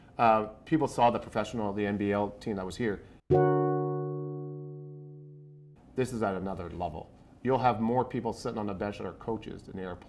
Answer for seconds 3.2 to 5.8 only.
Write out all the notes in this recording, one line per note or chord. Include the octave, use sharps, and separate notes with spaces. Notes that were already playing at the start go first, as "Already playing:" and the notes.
D3 F#4 A#4 C#5 F#5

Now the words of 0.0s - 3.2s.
Uh, people saw the professional, the NBL team that was here.